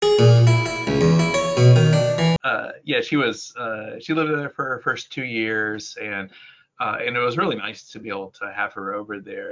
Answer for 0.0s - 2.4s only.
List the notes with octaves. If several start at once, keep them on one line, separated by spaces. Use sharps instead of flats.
G#4
A#2
E4
E4
C#2
E2
E4
C#5
B2
D#3
D4
E3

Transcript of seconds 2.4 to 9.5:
yeah, she was. she lived there for her first two years, and uh, and it was really nice to be able to have her over there.